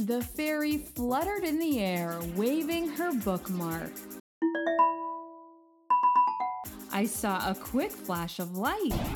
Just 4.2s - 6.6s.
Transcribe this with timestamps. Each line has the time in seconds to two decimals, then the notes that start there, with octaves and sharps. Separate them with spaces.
4.42 E4
4.55 D5
4.67 E5
4.79 B5
5.90 B5
6.03 B5
6.16 B5
6.27 A5
6.40 F#5